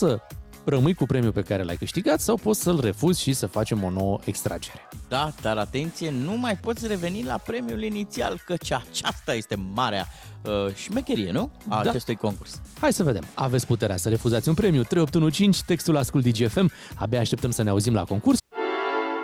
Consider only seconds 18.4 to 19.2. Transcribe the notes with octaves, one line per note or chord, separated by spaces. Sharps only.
C#4 E4 F#4 G4 A4 F5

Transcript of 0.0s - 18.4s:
să rămâi cu premiul pe care l-ai câștigat sau poți să-l refuzi și să facem o nouă extragere. Da, dar atenție, nu mai poți reveni la premiul inițial, căci aceasta este marea uh, șmecherie, nu? A Da. acestui concurs. Hai să vedem. Aveți puterea să refuzați un premiu 3815, textul Ascult DGFM. Abia așteptăm să ne auzim la concurs